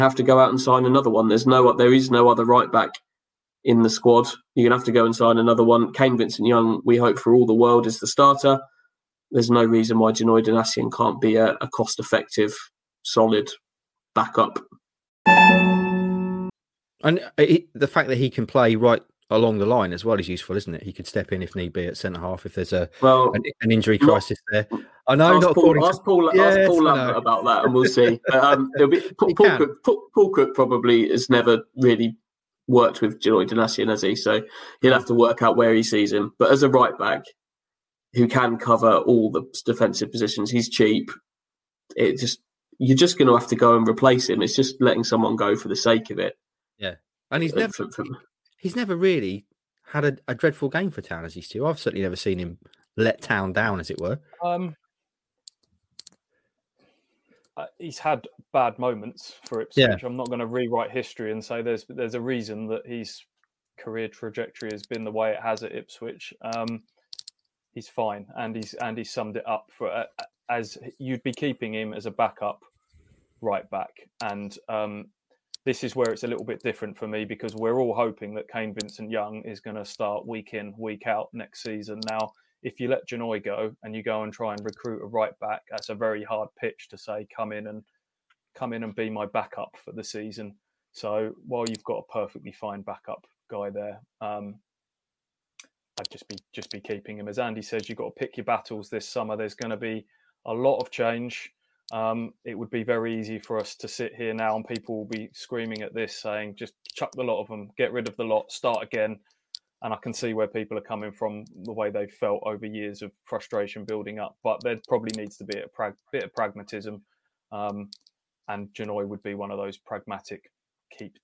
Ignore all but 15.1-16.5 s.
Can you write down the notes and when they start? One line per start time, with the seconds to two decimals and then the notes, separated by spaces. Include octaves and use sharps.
15.27 F#3 A5
15.49 F#3